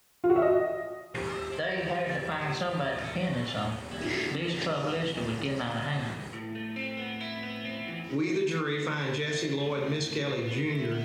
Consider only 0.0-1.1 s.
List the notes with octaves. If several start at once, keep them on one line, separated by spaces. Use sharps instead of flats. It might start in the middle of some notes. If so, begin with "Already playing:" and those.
F4
F#4
E5
D#5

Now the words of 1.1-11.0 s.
They had to find somebody to pin this on. This publicity was getting out of hand. We, the jury, find Jesse Lloyd Misskelley Jr.